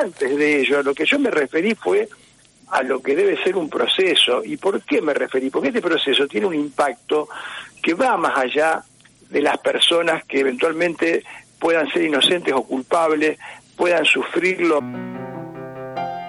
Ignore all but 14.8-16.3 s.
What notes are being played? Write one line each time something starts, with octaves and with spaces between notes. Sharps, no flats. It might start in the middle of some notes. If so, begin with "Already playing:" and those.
Already playing: B2
F#3
C3
E3
C3
C3
F3 F5 G5